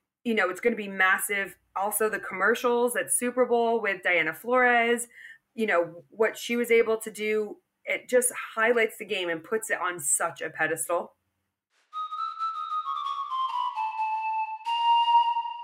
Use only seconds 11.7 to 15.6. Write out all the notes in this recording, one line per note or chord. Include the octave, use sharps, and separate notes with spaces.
D#6
D#6
E6
E6
D#6
D#6
C#6
D6
C#6
C6
A#5
B5
A5
A5
A#5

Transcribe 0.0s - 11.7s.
you know, it's going to be massive. Also, the commercials at Super Bowl with Diana Flores, you know, what she was able to do it just highlights the game and puts it on such a pedestal.